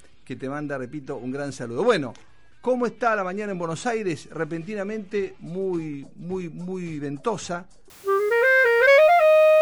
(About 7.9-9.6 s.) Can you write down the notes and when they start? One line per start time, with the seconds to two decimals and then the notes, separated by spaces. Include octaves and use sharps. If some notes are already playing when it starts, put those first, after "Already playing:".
8.06 G4
8.19 G#4
8.30 A#4
8.42 C5
8.64 A#4
8.81 C5
8.87 C#5
8.98 D#5
9.08 F5
9.20 D#5